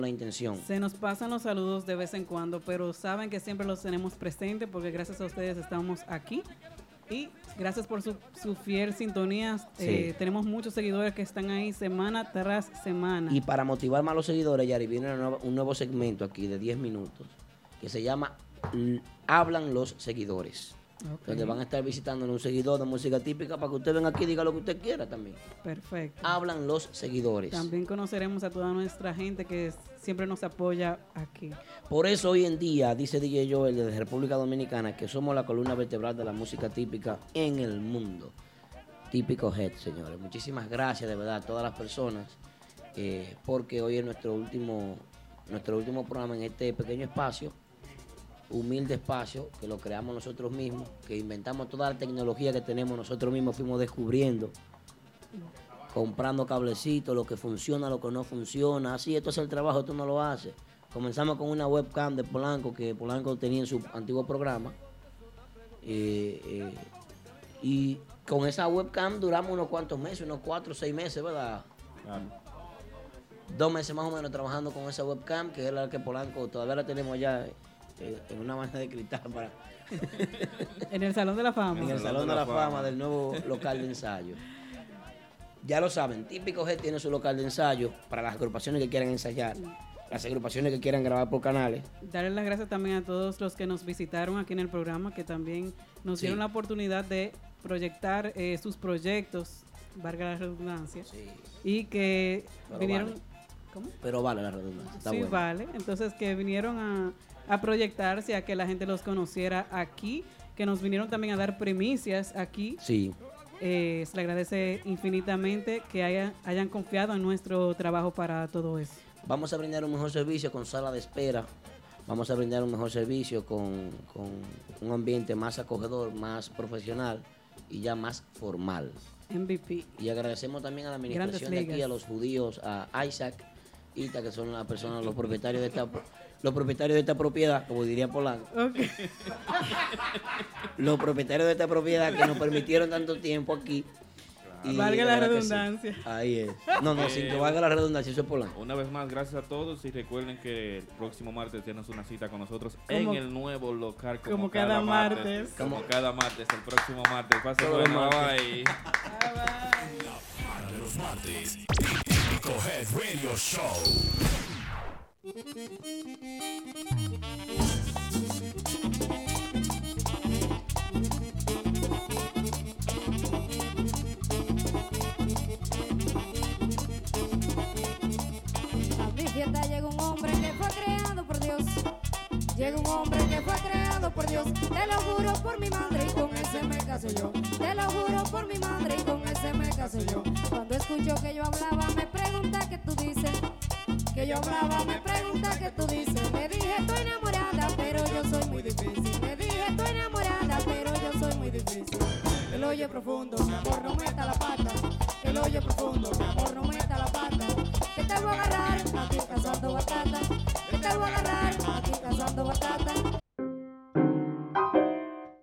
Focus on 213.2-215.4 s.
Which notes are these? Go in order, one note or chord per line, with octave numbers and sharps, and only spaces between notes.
C4
D3 D#3 F#3 C4
G5 B5 C6 D#6
D#4 E4 F#4 C5 D5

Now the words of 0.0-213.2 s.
la intención. Se nos pasan los saludos de vez en cuando, pero saben que siempre los tenemos presentes porque gracias a ustedes estamos aquí. Y gracias por su, su fiel sintonía. Sí. Eh, tenemos muchos seguidores que están ahí semana tras semana. Y para motivar más a los seguidores, Yari, viene nueva- un nuevo segmento aquí de 10 minutos que se llama Hablan los seguidores. Donde van a estar visitando un seguidor de música típica para que usted venga aquí y diga lo que usted quiera también. Perfecto. Hablan los seguidores. También conoceremos a toda nuestra gente que siempre nos apoya aquí. Por eso hoy en día, dice DJ Joel desde República Dominicana, que somos la columna vertebral de la música típica en el mundo. Típico Head, señores. Muchísimas gracias de verdad a todas las personas, eh, porque hoy es nuestro último, nuestro último programa en este pequeño espacio, humilde espacio, que lo creamos nosotros mismos, que inventamos toda la tecnología que tenemos, nosotros mismos fuimos descubriendo comprando cablecitos, lo que funciona, lo que no funciona. Así, esto es el trabajo, esto no lo hace. Comenzamos con una webcam de Polanco que Polanco tenía en su antiguo programa. Eh, eh, y con esa webcam duramos unos cuantos meses, unos cuatro o seis meses, ¿verdad? Dos meses más o menos trabajando con esa webcam, que es la que Polanco todavía la tenemos eh, en una banda de cristal para En el Salón de la Fama. en el Salón de la Fama del nuevo local de ensayo. Ya lo saben, Típico G tiene su local de ensayo para las agrupaciones que quieran ensayar, las agrupaciones que quieran grabar por canales. Darle las gracias también a todos los que nos visitaron aquí en el programa, que también nos Sí. dieron la oportunidad de proyectar eh, sus proyectos, valga la redundancia, y que Pero vinieron... vale. ¿Cómo? Pero vale la redundancia. Está sí, bueno. vale. Entonces que vinieron a, a proyectarse, a que la gente los conociera aquí, que nos vinieron también a dar primicias aquí. Sí. Eh, se le agradece infinitamente que haya- hayan confiado en nuestro trabajo para todo eso. Vamos a brindar un mejor servicio con sala de espera. Vamos a brindar un mejor servicio con, con un ambiente más acogedor, más profesional y ya más formal. MVP. Y agradecemos también a la administración de aquí, a los judíos, a Isaac, Ita, que son las personas, los propietarios de esta, los propietarios de esta propiedad, como diría Polanco. Los propietarios de esta propiedad que nos permitieron tanto tiempo aquí. Y Valga la sí. redundancia. Ahí es. No, no, sin que Eh, valga la redundancia, eso es Polanco. Una vez más, gracias a todos y recuerden que el próximo martes tienes una cita con nosotros Como- en el nuevo local como, como cada martes. Como cada martes, el próximo martes. Pase Todos los bueno, martes. bye. De los martes. Típico Head Radio Show. Yo. Te lo juro por mi madre y con ese me caso yo. Cuando escucho que yo hablaba me pregunta qué tú dices. Que yo hablaba me pregunta qué tú dices. Le dije estoy enamorada pero yo soy muy difícil. Le dije estoy enamorada pero yo soy muy difícil. El hoyo profundo, mi amor no meta la pata. El hoyo profundo, mi amor no meta la pata. Que te voy a agarrar aquí cazando batata. Que te voy a agarrar aquí cazando batata.